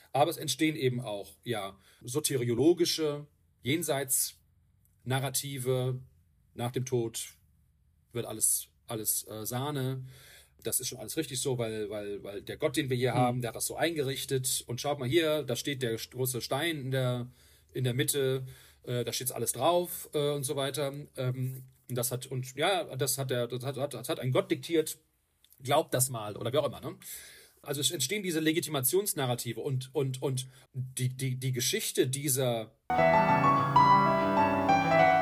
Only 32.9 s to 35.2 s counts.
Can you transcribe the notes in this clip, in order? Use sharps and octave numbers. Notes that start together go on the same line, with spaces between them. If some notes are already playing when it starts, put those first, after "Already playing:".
Already playing: E2 F#5
E3 E5
G3 A5
C#3 A5
E3 C#6
C#3
G3 B5
G3
E4
G2
C#4 A5
C#4
E3 G5
E3
E5
E3 F#5